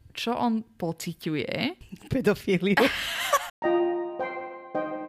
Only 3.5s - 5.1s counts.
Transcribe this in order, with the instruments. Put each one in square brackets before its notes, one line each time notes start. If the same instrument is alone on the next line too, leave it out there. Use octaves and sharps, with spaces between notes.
[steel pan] F4 D#5 G5 A#5
C5 G5 C6
D#4 C5 D#5 G5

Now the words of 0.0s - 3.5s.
čo on pociťuje. Pedofíliu.